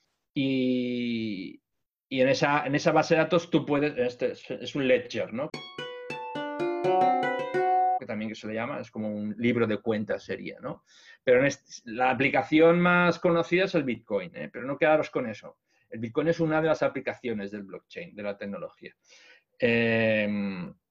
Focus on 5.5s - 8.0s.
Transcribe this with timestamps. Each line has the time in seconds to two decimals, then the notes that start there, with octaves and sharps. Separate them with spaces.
5.54 C#6
5.78 B4
6.10 A5
6.35 D4
6.60 F4
6.84 F#3
7.01 C4
7.23 B4
7.39 C5
7.54 F#4